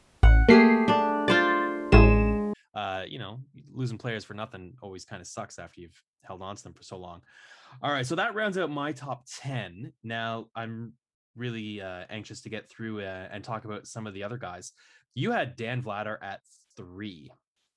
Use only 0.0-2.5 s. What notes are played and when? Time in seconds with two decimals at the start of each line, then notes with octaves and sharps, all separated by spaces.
0.23 A1 F#5
0.49 A3 A#3 G4 G#4 C7
0.88 D4 D5
1.28 F4 C5 D5 A6
1.92 A1 G#3 E7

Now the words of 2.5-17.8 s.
uh, you know, losing players for nothing always kind of sucks after you've held on to them for so long. All right, so that rounds out my top 10. Now I'm really uh, anxious to get through uh, and talk about some of the other guys. You had Dan Vladar at three,